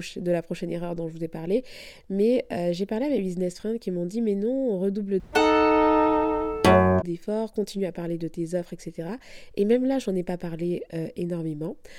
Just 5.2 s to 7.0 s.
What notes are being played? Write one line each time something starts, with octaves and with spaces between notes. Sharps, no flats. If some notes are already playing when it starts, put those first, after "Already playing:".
D#4 A4 F#5
F#2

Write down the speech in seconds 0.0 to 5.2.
de la prochaine erreur dont je vous ai parlé. Mais euh, j'ai parlé à mes business friends qui m'ont dit mais non, on redouble